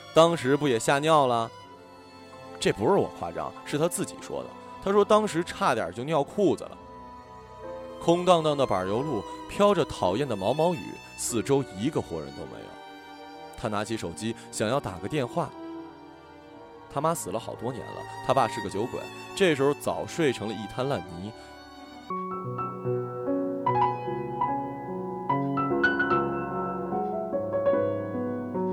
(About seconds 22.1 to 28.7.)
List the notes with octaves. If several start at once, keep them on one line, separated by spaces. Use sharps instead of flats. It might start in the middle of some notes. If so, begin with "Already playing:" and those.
Already playing: F#3 C#6
E6
B2
E6
B2
C#4
B2 B5
G#5
B5
C#2
B5
C#4 G#5
F#3
C#3 B5
E6
C#2
F#6
F#6
C#2 E6
F#3
G#3 F#5
E5
G#2 C#5
C#5
C#5
G#2 B4
B3
F#3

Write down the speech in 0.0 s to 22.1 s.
当时不也吓尿了？”这不是我夸张，是他自己说的。他说当时差点就尿裤子了。空荡荡的柏油路，飘着讨厌的毛毛雨，四周一个活人都没有。他拿起手机想要打个电话。他妈死了好多年了，他爸是个酒鬼，这时候早睡成了一滩烂泥。